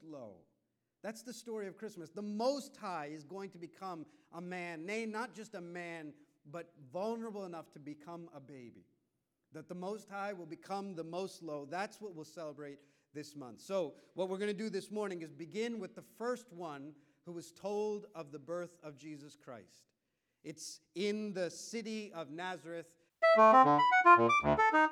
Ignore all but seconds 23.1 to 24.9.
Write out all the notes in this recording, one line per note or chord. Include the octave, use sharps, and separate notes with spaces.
E5
A3
C4
D3
B5
F#5
F4
A#2
D6
D2
A4
D#4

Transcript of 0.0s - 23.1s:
low. That's the story of Christmas. The Most High is going to become a man, nay, not just a man, but vulnerable enough to become a baby. That the Most High will become the most low. That's what we'll celebrate this month. So, what we're going to do this morning is begin with the first one who was told of the birth of Jesus Christ. It's in the city of Nazareth